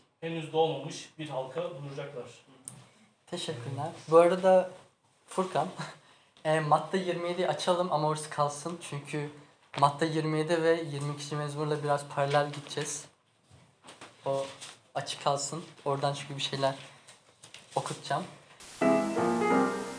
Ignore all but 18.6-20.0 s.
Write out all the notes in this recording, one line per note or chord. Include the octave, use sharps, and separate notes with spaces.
C3 E3 G#3 E5
A#2 F3 A#3
G#4
C3 G3 C4 A#4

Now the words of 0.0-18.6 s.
Henüz doğmamış bir halka duyuracaklar. Teşekkürler. Bu arada Furkan, e, madde 27'yi açalım ama orası kalsın. Çünkü madde 27 ve 22. mezmurla biraz paralel gideceğiz. O açık kalsın. Oradan çünkü bir şeyler okutacağım.